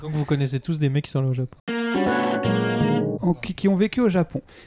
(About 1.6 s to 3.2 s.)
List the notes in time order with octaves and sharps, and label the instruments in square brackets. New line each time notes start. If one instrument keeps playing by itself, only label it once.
[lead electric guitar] A#3
[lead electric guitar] G3 [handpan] C#4 D4 F#4
[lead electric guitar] A2 B3 [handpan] B4 C#5 F#5
[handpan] A#2 F#3 G#3 [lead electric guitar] A#3
[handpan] D3 D#3 G#3